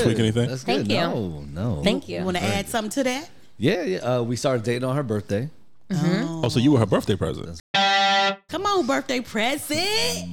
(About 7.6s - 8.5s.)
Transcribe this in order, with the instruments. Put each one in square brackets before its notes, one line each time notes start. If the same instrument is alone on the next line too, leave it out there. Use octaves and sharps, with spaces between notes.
[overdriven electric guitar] G3 G5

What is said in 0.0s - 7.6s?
to tweak anything? That's Thank good. you. No, no. Thank you. You want to add something to that? Yeah, yeah. Uh, we started dating on her birthday. Oh, so you were her birthday present?